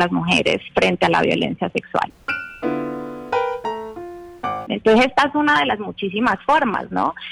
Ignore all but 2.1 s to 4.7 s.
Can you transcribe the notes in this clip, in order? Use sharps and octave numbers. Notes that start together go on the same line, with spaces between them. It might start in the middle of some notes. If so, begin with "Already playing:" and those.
F6 F#6 D7 E7
D3 B3 E4 F4
A#4 B4 G5 B5
A3 A#5
F4
G#1 F#5 D6